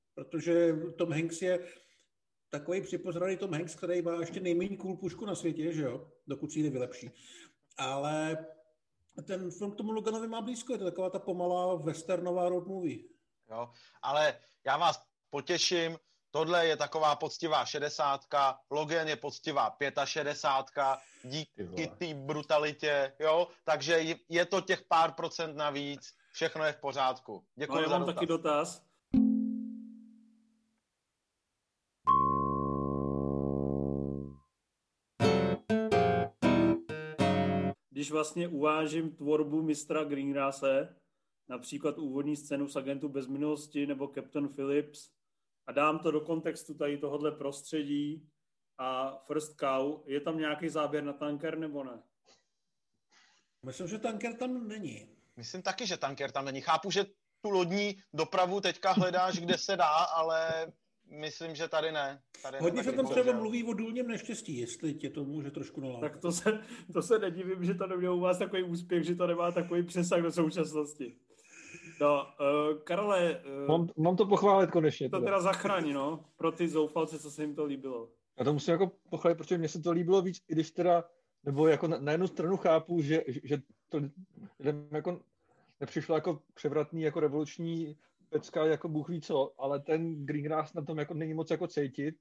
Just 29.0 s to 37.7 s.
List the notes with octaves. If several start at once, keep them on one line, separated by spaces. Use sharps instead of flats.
A3 C4
C#2 C6 C#6
F2 C3 F#3 G3 F#4 A4
A3
F#2 A#2 F3 G4 G#4
E2 B2 G3 B3 D#4 E4
D#3
G2 C#3 F#3 D#4 F#4